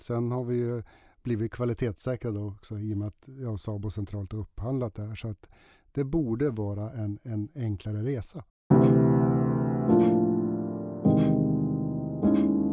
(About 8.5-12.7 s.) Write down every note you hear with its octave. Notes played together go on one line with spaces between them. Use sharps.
D2 C3 E3
A2 F3 A#3 D4 F4
E2 C3 D#3 G#3 C4
D#2 D#3 G#3 C#4 E4